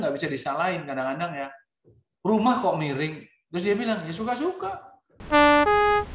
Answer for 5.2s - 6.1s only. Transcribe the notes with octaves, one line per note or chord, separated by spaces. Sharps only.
D4
G#4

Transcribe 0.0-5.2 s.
nggak bisa disalahin kadang-kadang ya. Rumah kok miring. Terus dia bilang, ya suka-suka.